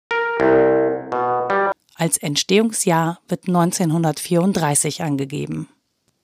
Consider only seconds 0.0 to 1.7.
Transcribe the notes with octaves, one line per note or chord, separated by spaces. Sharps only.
A#4
C2
B2
G3